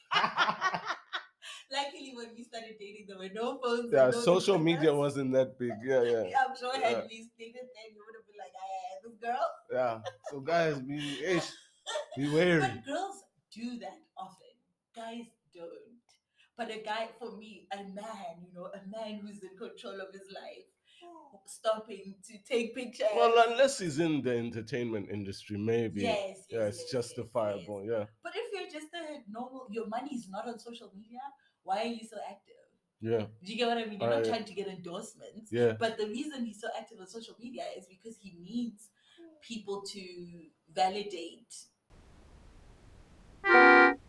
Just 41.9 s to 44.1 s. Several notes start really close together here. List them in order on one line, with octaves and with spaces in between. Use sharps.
G4 F4 A#4 B3 C#4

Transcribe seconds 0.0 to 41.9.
yeah. Luckily, when we started dating, there were no phones. Yeah, no social media wasn't that big. Yeah, yeah. I'm sure Yeah. had we stayed then, you would have been like, "I this girl." Yeah. So guys, be ish, be wary. But girls do that often. Guys don't. But a guy, for me, a man, you know, a man who's in control of his life, oh. stopping to take pictures. Well, unless he's in the entertainment industry, maybe. yes, yes, yeah, yes, it's yes, justifiable. yes. Yeah, But if you're just a normal, your money is not on social media. Why are you so active? yeah, Do you get what I mean? You're not I- trying to get endorsements. yeah. But the reason he's so active on social media is because he needs hmm. people to validate.